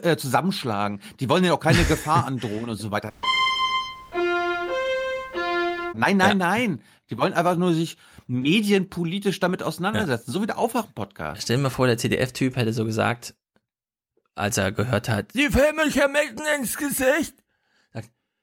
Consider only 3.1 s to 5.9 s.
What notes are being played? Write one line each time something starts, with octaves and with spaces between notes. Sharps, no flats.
C6
F4
C5
F4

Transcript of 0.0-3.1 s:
äh, zusammenschlagen. Die wollen ja auch keine Gefahr androhen und so weiter.